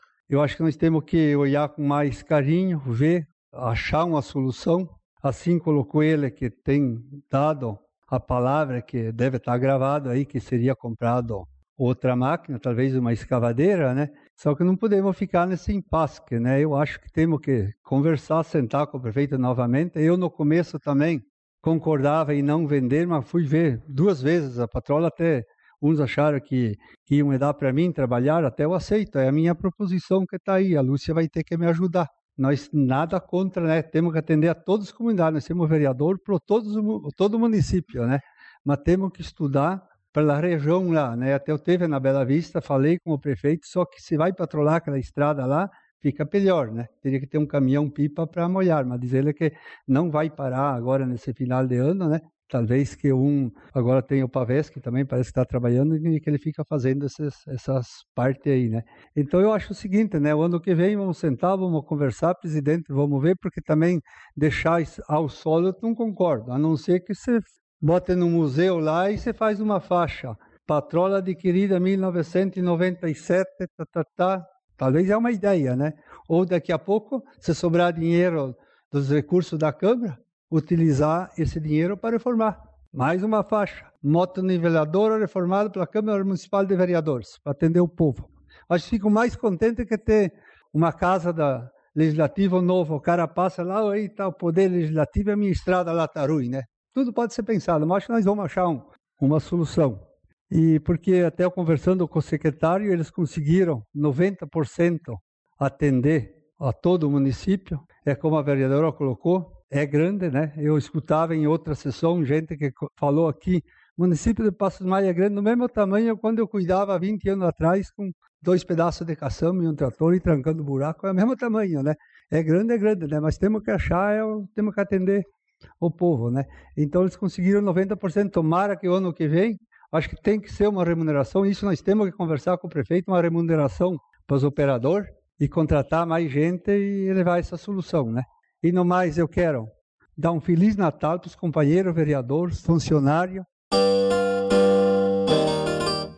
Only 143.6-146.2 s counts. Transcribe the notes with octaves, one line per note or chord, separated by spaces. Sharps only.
G2 G3 G4
F4
G2 G3 F4
D#2 D#3 G3 C4
D#4
F4
F4
G4